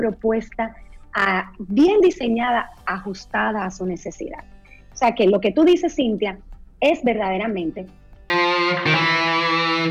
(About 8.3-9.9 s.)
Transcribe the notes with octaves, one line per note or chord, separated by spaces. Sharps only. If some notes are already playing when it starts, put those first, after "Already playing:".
Already playing: F3
D#3
E3